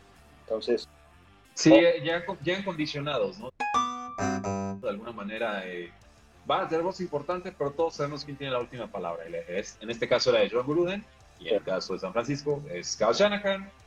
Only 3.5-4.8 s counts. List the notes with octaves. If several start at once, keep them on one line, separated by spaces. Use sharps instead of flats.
G#5
B3 D6
G2 C4 F#4
G2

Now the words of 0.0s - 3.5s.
Entonces. Sí, oh. ya, ya condicionados, ¿no?